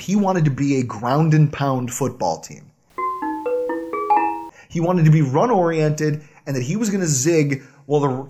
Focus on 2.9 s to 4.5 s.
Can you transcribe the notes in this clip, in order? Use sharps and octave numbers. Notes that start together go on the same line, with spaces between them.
F#4
D#4
B4
E4
G#4
G#5
E4 A#5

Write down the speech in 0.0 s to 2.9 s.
he wanted to be a ground and pound football team.